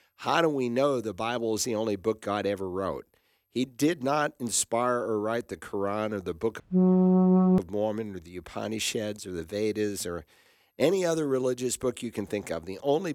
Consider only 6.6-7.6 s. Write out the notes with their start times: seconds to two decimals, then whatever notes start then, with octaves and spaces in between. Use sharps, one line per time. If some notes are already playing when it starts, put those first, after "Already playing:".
6.71 F#3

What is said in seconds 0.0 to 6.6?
how do we know the Bible is the only book God ever wrote? He did not inspire or write the Quran or the Book